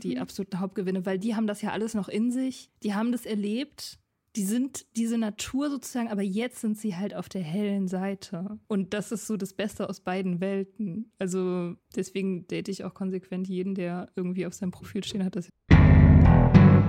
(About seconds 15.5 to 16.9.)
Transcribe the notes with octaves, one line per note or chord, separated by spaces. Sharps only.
G1 E2 C#3
E1
G2 D3 E3 F#3